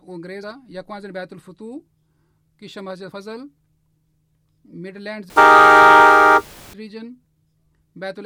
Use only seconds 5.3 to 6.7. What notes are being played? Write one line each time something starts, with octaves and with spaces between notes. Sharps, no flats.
D#4 G4 G#4 A#4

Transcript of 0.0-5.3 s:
uingereza. Ya kwanza ni baitul futu kisha masjid fazal midlands